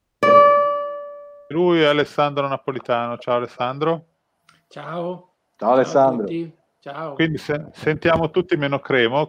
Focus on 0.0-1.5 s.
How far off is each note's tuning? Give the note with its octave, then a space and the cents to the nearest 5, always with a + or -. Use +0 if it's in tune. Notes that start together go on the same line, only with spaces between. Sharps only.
D5 -25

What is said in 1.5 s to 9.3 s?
lui, Alessandro Napolitano, ciao Alessandro. Ciao. Ciao Alessandro. a tutti. Ciao. Quindi se- sentiamo tutti meno Cremo,